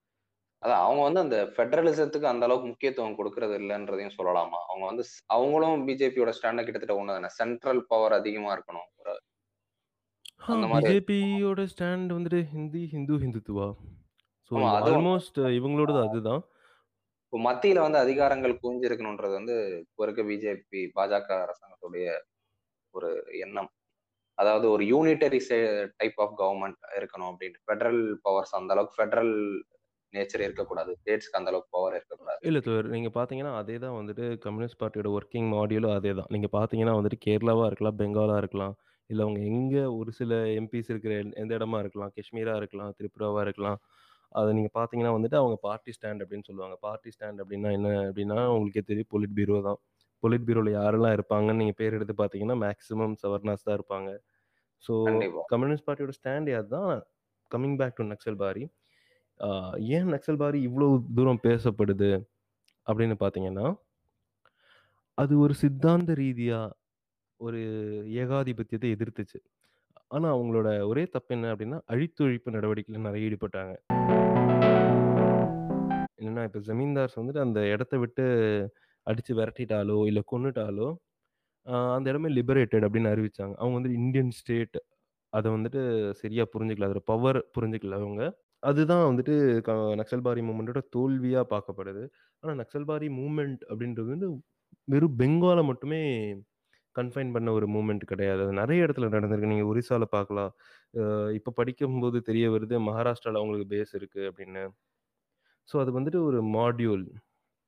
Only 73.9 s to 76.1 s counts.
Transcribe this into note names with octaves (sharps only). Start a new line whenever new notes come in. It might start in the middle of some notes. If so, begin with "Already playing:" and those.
Already playing: B2 F#3 A3 G5 A5
F#3 A3
B2 B5
E5
F#3 A3 E5
F#5
B2
F#3 A3
E3
G3 C4
G5